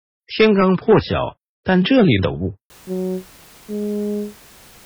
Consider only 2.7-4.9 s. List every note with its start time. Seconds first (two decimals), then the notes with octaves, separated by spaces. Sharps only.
2.88 F#3
3.69 G#3